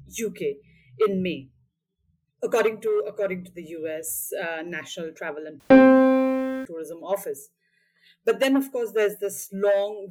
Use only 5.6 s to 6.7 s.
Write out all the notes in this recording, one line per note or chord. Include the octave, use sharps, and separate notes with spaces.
C4